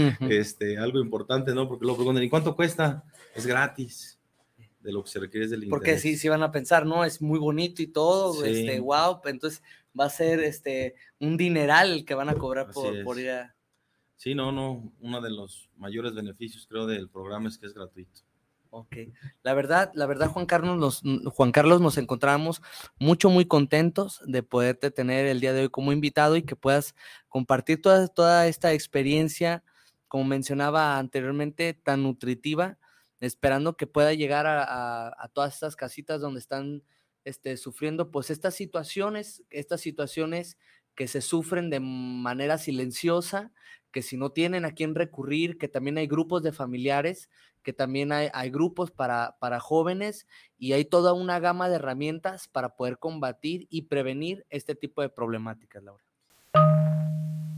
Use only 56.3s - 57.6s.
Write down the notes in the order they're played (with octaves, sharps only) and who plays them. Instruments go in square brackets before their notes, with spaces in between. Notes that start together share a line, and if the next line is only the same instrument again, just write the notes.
[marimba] D#3 D#6